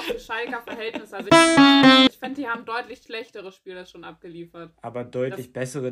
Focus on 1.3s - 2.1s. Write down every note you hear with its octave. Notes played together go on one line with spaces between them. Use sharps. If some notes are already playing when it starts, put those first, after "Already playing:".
E4
C#4
C4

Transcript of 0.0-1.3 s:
auch für Schalker Verhältnisse. Also